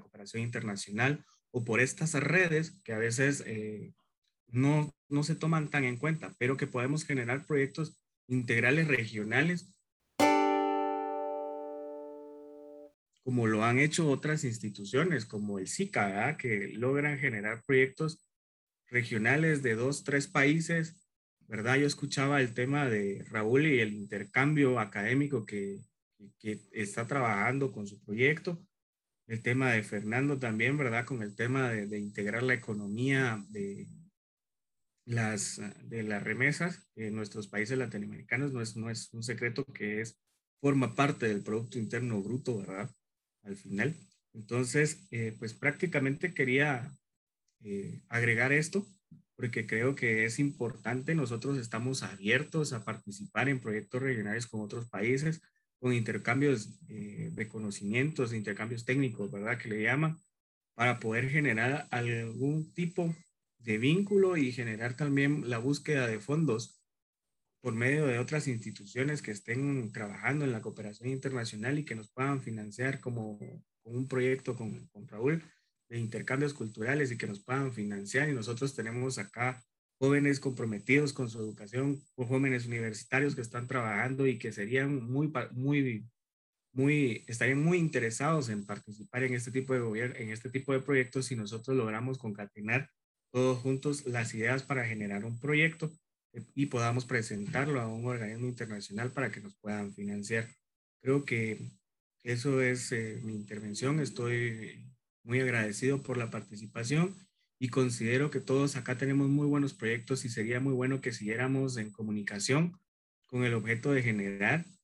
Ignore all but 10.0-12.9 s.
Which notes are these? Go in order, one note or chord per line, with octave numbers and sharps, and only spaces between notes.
D4 G4 A4 D5